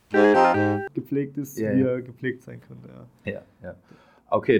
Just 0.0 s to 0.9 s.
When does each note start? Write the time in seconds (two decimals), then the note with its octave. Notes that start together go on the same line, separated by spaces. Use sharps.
0.14 G#2 G4
0.24 G#4
0.34 F3 C4 D#4 G4
0.45 F4
0.54 G#2 G4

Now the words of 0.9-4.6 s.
gepflegt ist, wie er gepflegt sein könnte. Ja, ja. Okay,